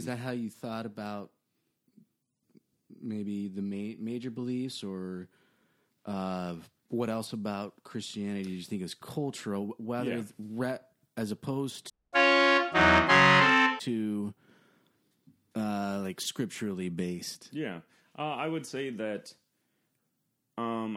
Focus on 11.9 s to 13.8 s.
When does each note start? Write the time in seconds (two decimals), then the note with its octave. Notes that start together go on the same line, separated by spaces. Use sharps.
12.14 C#4 F4 C#5
12.74 E2 F#3 D#4
13.08 C#3 F#3 C#4 G#4 C6
13.39 C4 A4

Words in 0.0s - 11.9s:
Mm-hmm. that how you thought about maybe the ma- major beliefs, or uh, what else about Christianity do you think is cultural, whether Yeah. re- as opposed